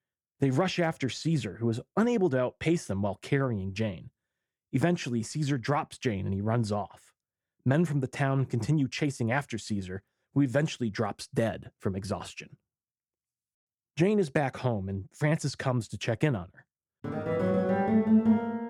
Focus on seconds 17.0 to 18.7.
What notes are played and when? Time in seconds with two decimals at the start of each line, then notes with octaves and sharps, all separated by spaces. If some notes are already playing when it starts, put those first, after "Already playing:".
17.04 D3
17.12 D#3
17.26 E3
17.40 F#3
17.54 F#3
17.69 G3
17.87 A3
18.07 A3
18.25 A#3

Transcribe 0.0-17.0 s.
They rush after Caesar, who is unable to outpace them while carrying Jane. Eventually, Caesar drops Jane and he runs off. Men from the town continue chasing after Caesar, who eventually drops dead from exhaustion. Jane is back home, and Francis comes to check in on her.